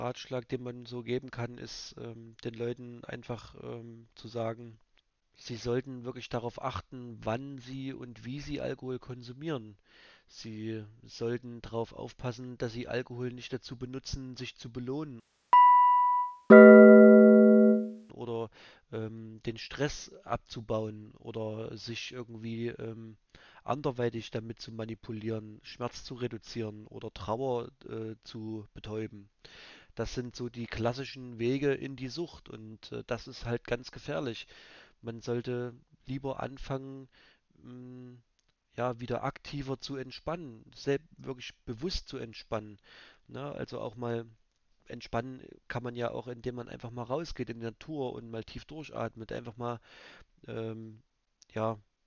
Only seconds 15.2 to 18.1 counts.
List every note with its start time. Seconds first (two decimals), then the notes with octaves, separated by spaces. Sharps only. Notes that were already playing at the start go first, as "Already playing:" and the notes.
15.53 B5
16.50 A3 G4 B4 D#5 F6 B6